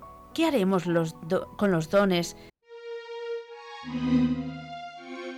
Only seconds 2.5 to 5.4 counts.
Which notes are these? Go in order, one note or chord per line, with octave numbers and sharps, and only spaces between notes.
A#4
G#5 A#5 C#6
D#2 B3 C4 C5 B5 D#6
F5
C4 F4 G5 C#6 C#7